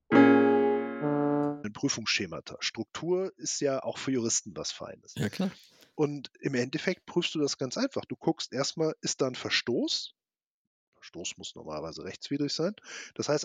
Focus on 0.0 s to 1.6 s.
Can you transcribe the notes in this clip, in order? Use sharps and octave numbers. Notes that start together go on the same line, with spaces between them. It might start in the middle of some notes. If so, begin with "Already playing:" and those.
A#2 C#4 G#4
D3